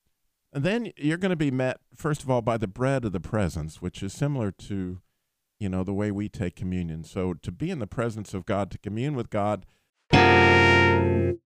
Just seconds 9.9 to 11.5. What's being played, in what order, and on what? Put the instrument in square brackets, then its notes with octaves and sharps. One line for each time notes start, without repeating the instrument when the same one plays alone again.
[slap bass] F#2 C3 [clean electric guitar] A3 F5 F#5 [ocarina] F4 [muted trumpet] A#4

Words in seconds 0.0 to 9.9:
and then you're going to be met, first of all, by the bread of the presence, which is similar to, you know, the way we take communion. So to be in the presence of God, to commune with God,